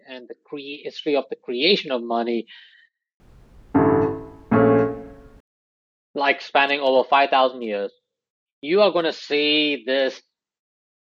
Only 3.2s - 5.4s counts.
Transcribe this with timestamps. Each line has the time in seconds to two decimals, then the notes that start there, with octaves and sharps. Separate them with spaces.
3.74 A1 G2 D3 A3 E4
4.51 A#1 A#2 A3 C#4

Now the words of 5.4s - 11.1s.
like spanning over 5,000 years, you are going to see this